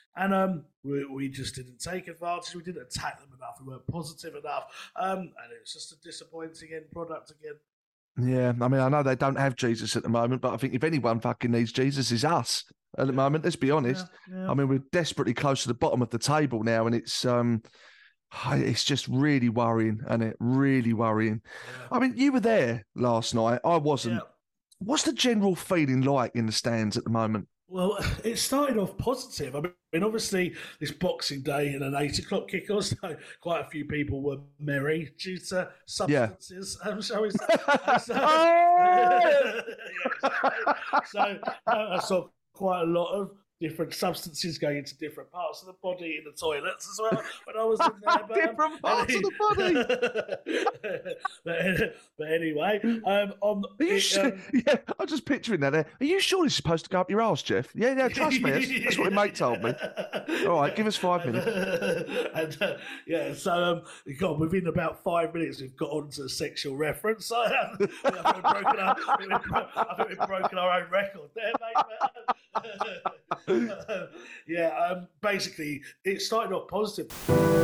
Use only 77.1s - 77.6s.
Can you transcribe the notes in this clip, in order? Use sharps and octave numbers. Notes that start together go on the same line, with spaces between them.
G1 G2 E3 B3 B4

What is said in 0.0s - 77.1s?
and um, we, we, just didn't take advantage. We didn't attack them enough. We weren't positive enough, um, and it's just a disappointing end product again. Yeah, I mean, I know they don't have Jesus at the moment, but I think if anyone fucking needs Jesus, is us at the moment. Let's be honest. Yeah, yeah. I mean, we're desperately close to the bottom of the table now, and it's um, it's just really worrying, and it really worrying. Yeah. I mean, you were there last night. I wasn't. What's the general feeling like in the stands at the moment? Well, it started off positive. I mean, obviously, this Boxing Day and an eight o'clock kickoff, so quite a few people were merry due to substances. Yeah. Um, shall we say? so, yeah, so uh, I saw quite a lot of different substances going into different parts of the body in the toilets as well when I was in there. But, um, Different parts of the body. but, but anyway, um, on Are you it, sure? um, yeah, I'm just picturing that there. Are you sure this is supposed to go up your arse, Jeff? Yeah, yeah, trust me. That's, that's what my mate told me. All right, give us five minutes. and uh, yeah, so um, God, within about five minutes, we've got onto a sexual reference. So I think our, I think we've bro- I think we've broken our own record there, mate. yeah, um, basically, it started off positive.